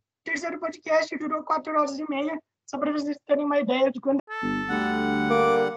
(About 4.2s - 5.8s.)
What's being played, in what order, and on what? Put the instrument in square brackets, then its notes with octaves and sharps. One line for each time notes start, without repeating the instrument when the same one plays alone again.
[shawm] A4
[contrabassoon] G1
[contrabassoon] D2 [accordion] D3 G3 F#5
[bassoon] A#3 [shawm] D6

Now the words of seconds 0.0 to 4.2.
terceiro podcast durou quatro horas e meia, só para vocês terem uma ideia de quando